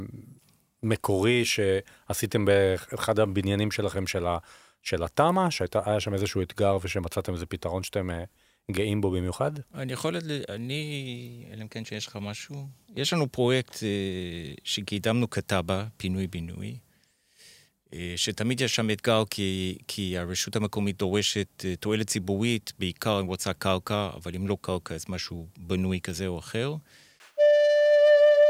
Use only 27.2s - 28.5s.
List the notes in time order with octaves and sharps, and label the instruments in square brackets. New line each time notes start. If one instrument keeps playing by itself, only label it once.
[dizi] D5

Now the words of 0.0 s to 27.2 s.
שמקורי שעשיתם באחד הבניינים שלכם של, ה... של התמ"א, שהיה שם איזשהו אתגר ושמצאתם איזה פתרון שאתם אה, גאים בו במיוחד? אני יכול, אני, אלא אם כן שיש לך משהו, יש לנו פרויקט אה, שקידמנו כתב"ע, פינוי-בינוי, שתמיד יש שם אתגר כי, כי הרשות המקומית דורשת אה, תועלת ציבורית, בעיקר אם רוצה קרקע, אבל אם לא קרקע אז משהו בנוי כזה או אחר.